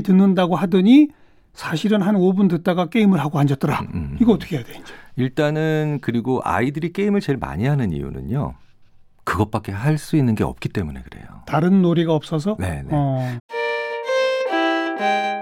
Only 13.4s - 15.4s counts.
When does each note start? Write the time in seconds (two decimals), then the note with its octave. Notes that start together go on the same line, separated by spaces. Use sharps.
13.52 A#4 D5
14.05 C5
14.48 E4 G4
14.99 G#3 G5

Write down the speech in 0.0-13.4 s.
듣는다고 하더니 사실은 한 5분 듣다가 게임을 하고 앉았더라. 음, 음. 이거 어떻게 해야 돼, 이제? 일단은 그리고 아이들이 게임을 제일 많이 하는 이유는요. 그것밖에 할수 있는 게 없기 때문에 그래요. 다른 놀이가 없어서. 네, 네. 어,